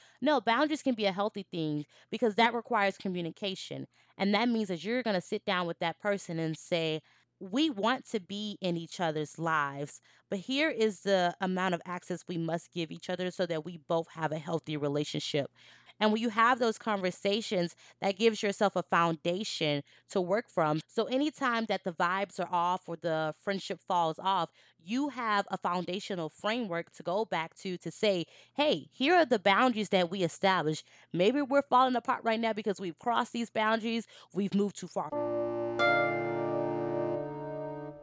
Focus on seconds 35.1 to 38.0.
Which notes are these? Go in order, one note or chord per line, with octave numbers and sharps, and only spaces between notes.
A#2 D4
D3 D#4 D5 F5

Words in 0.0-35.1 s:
No, boundaries can be a healthy thing because that requires communication. And that means that you're going to sit down with that person and say, we want to be in each other's lives, but here is the amount of access we must give each other so that we both have a healthy relationship. And when you have those conversations, that gives yourself a foundation to work from. So anytime that the vibes are off or the friendship falls off, you have a foundational framework to go back to to say, hey, here are the boundaries that we established. Maybe we're falling apart right now because we've crossed these boundaries, we've moved too far